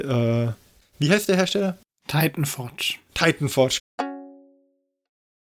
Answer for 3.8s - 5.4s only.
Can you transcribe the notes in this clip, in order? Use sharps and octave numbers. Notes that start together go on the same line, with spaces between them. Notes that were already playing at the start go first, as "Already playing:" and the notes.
C#4 F#4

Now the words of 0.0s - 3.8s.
äh, wie heißt der Hersteller? Titanforge. Titanforge,